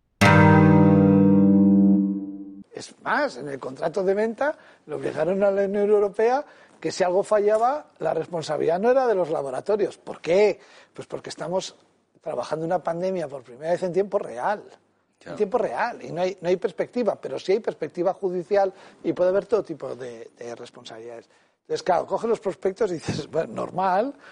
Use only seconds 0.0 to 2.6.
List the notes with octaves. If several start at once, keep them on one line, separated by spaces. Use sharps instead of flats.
G2 D#3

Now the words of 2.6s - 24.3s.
Es más, en el contrato de venta le obligaron a la Unión Europea que si algo fallaba, la responsabilidad no era de los laboratorios. ¿Por qué? Pues porque estamos trabajando una pandemia por primera vez en tiempo real. En tiempo real. Y no hay, no hay perspectiva, pero sí hay perspectiva judicial y puede haber todo tipo de, de responsabilidades. Entonces, claro, coge los prospectos y dices, bueno, normal,